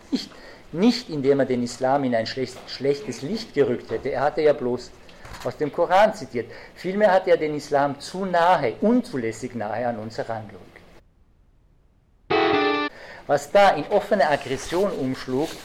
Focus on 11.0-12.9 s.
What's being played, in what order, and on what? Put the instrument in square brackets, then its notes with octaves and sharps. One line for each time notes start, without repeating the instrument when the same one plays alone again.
[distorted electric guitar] E4 F#4 [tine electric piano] G#4 A4 G5
[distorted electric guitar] D4